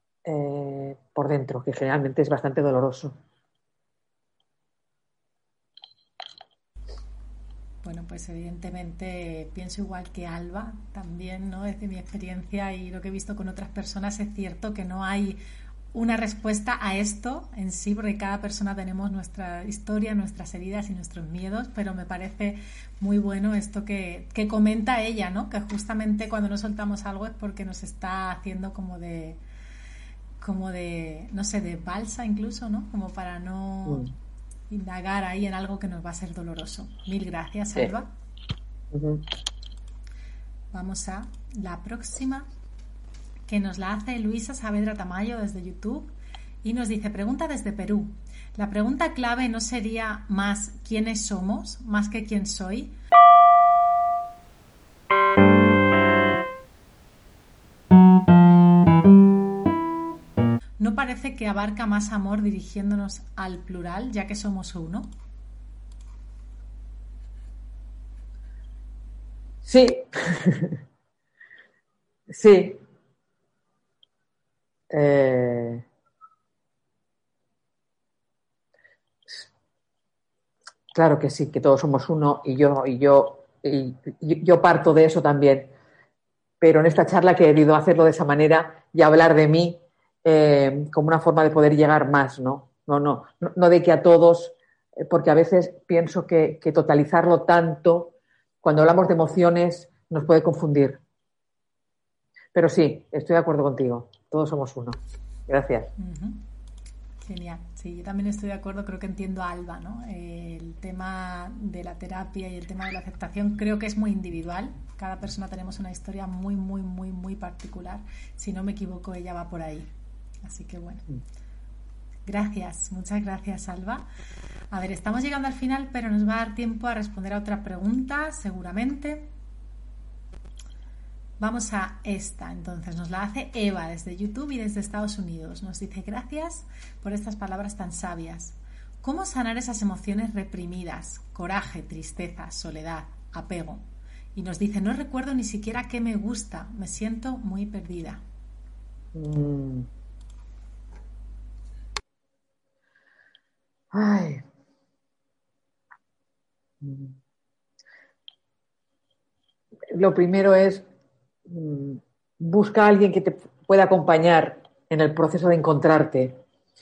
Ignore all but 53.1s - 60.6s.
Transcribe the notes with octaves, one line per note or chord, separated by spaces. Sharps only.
F5 D6
G3 C6
G2 G3 A3 C5
F#3 E4
F#3
F3
E3
G3
E4
A#2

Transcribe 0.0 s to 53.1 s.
eh, por dentro, que generalmente es bastante doloroso. Bueno, pues evidentemente pienso igual que Alba, también, ¿no? Desde mi experiencia y lo que he visto con otras personas, es cierto que no hay una respuesta a esto en sí, porque cada persona tenemos nuestra historia, nuestras heridas y nuestros miedos, pero me parece muy bueno esto que, que comenta ella, ¿no? Que justamente cuando nos soltamos algo es porque nos está haciendo como de, como de, no sé, de balsa incluso, ¿no? Como para no... indagar ahí en algo que nos va a ser doloroso. Mil gracias, Alba. Vamos a la próxima, que nos la hace Luisa Saavedra Tamayo desde YouTube y nos dice, pregunta desde Perú. La pregunta clave no sería más quiénes somos, más que quién soy.